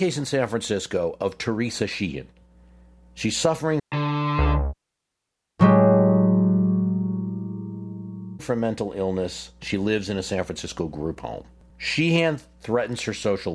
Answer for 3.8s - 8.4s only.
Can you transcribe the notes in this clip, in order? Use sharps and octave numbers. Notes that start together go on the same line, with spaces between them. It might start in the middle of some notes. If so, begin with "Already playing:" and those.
D3
C#2
A2 F#3 G#3 G4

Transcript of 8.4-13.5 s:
from mental illness. She lives in a San Francisco group home. Sheehan threatens her social